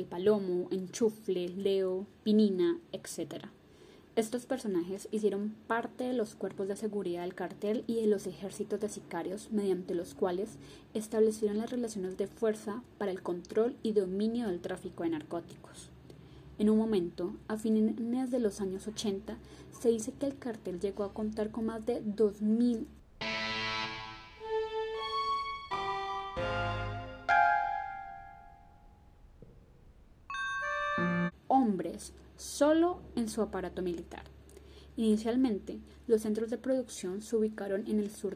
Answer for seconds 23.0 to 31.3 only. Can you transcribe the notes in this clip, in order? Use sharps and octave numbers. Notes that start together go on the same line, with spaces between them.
A3 E4
A4
C#6
G4 B5 D6
G#1 F3 G#3 C5 F5
F5 G5 G#5
C#6 G6
D5
F3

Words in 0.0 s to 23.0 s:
Palomo, Enchufle, Leo, Pinina, etc. Estos personajes hicieron parte de los cuerpos de seguridad del cartel y de los ejércitos de sicarios mediante los cuales establecieron las relaciones de fuerza para el control y dominio del tráfico de narcóticos. En un momento, a fines de los años 80, se dice que el cartel llegó a contar con más de 2.000